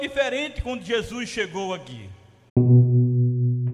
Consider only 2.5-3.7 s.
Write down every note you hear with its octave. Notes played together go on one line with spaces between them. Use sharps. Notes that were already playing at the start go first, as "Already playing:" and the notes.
B2